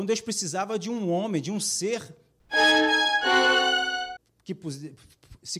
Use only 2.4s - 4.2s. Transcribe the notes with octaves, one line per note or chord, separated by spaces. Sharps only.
D#4 A4 G#5 G#6
G#5 G#6
C4 F#4 A4 F#5 F#6